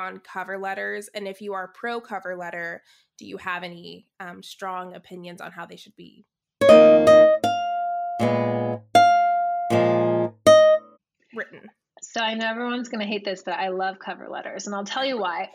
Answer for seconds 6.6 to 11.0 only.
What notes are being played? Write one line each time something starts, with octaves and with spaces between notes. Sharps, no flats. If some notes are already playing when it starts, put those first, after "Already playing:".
C#5
F2 D#3 A#3 D#5
D#5
F5
A#2 G#3 B3
F5
A#2 F3 G#3
D#5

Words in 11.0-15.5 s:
written? So I know everyone's going to hate this, but I love cover letters. And I'll tell you why.